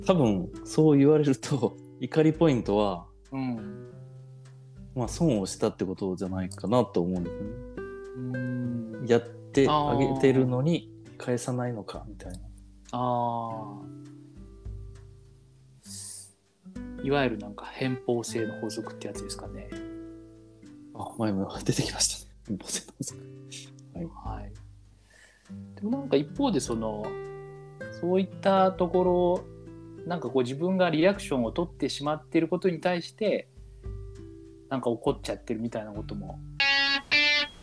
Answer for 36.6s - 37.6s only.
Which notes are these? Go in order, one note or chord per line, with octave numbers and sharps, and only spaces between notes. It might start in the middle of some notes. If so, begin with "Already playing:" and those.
Already playing: C#4
D4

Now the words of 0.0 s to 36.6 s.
多分、そう言われると、怒りポイントは、うん、まあ、損をしたってことじゃないかなと思うんですよね。うんやってあげてるのに返さないのか、みたいな。あーいわゆるなんか偏方性の法則ってやつですかね。あ、前も出てきましたね。母性の法則はい、でもなんか一方でそのそういったところなんかこう自分がリアクションを取ってしまっていることに対してなんか怒っちゃってるみたいなことも